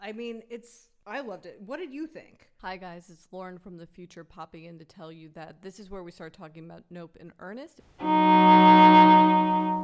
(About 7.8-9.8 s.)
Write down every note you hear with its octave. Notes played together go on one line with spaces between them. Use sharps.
F#3 D#4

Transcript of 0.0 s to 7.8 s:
I mean, it's I loved it. What did you think? Hi guys, it's Lauren from the future popping in to tell you that this is where we start talking about Nope in earnest.